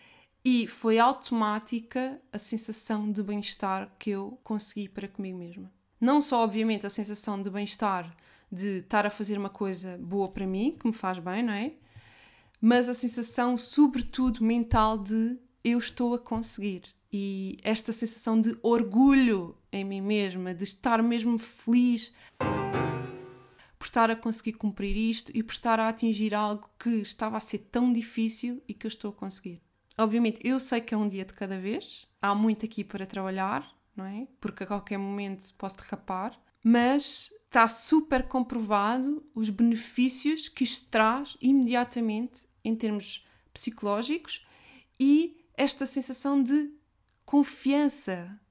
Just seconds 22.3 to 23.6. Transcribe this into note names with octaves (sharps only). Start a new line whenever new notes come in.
E2 C3 D#3 G#3 C5
G4
E2 C3 D#3 F#4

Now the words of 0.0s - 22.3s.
E foi automática a sensação de bem-estar que eu consegui para comigo mesma. Não só, obviamente, a sensação de bem-estar de estar a fazer uma coisa boa para mim, que me faz bem, não é? Mas a sensação, sobretudo, mental de eu estou a conseguir. E esta sensação de orgulho em mim mesma, de estar mesmo feliz